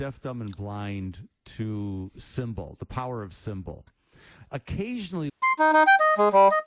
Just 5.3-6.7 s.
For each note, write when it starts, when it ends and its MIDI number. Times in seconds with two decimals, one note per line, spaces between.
5.43 5.53 84
5.59 5.72 63
5.73 5.83 63
5.87 5.95 79
6.00 6.14 75
6.18 6.29 56
6.33 6.48 55
6.51 6.59 75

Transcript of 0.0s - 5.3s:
deaf, dumb, and blind to symbol, the power of symbol. Occasionally